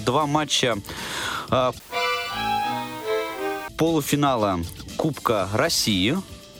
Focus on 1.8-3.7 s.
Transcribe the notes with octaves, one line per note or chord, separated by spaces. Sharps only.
B4 F5 B5 D6 E6 F#6
A1 G5 G#5 E6
B2 D#4
E4 A4 C5
D#4 G4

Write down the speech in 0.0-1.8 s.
два матча э,